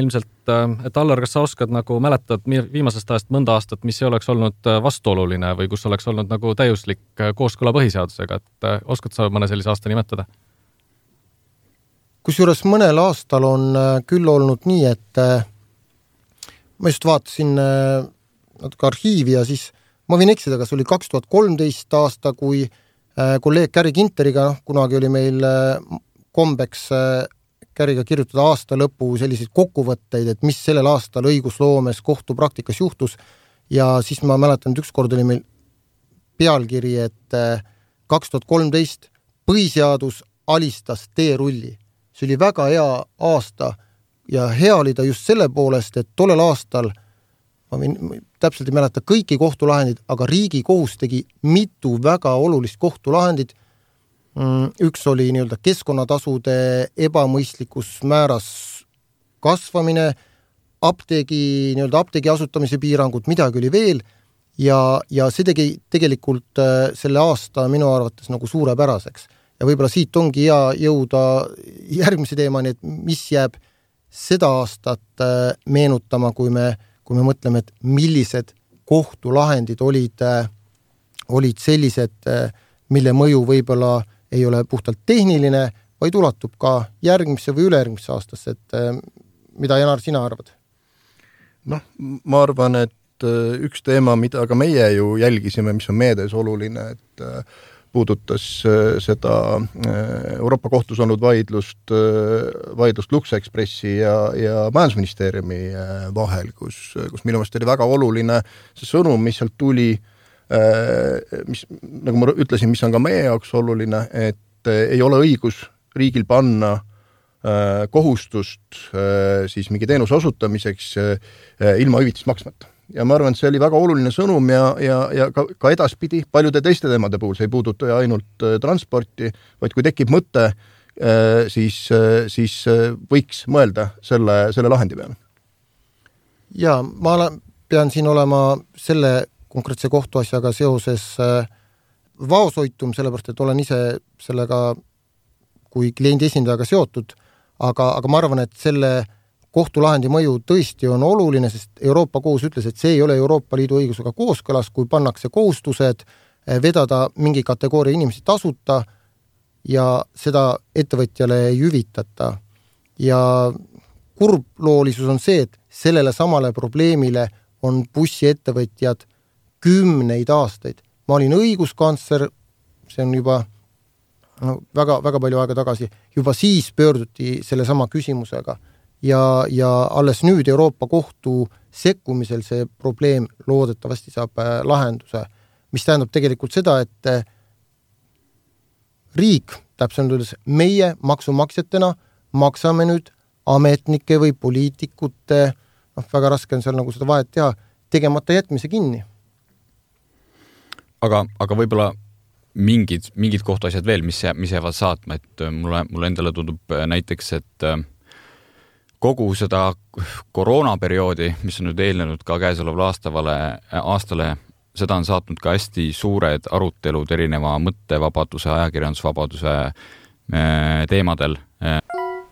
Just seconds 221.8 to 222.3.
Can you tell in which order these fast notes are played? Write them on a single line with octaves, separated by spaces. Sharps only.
F5 F#4 B5